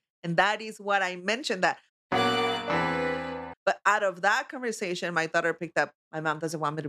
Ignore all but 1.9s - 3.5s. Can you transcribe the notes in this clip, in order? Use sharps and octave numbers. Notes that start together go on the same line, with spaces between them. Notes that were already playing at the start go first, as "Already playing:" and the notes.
A#1 F#3 A#3 B3 D6 F#6
E2 E3 C4 D4 B4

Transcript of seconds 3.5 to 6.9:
But out of that conversation, my daughter picked up, my mom doesn't want me to